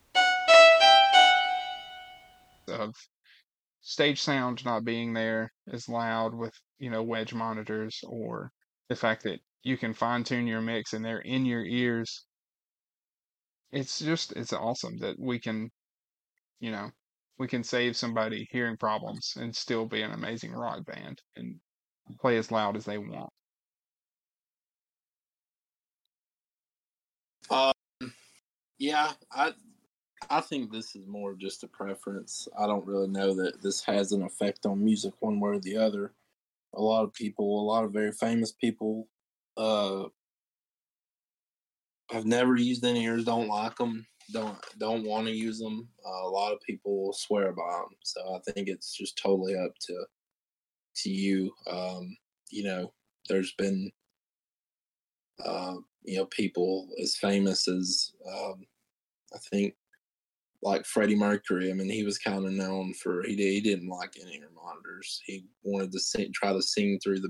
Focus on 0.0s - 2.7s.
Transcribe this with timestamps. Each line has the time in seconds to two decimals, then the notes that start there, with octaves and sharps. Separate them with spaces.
0.15 F#5
0.49 E5
0.81 G5
1.13 F#5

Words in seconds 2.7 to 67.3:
of stage sound not being there as loud with you know wedge monitors, or the fact that you can fine tune your mix and they're in your ears it's just it's awesome that we can, you know, we can save somebody hearing problems and still be an amazing rock band and play as loud as they want. Um, yeah, I I think this is more just a preference. I don't really know that this has an effect on music one way or the other. A lot of people, a lot of very famous people, uh, have never used in ears, don't like them, don't don't want to use them. Uh, a lot of people swear by them, so I think it's just totally up to to you. Um, you know, there's been uh, you know people as famous as um, I think like Freddie Mercury. I mean, he was kind of known for he he didn't like in ear monitors. He wanted to sing, try to sing through the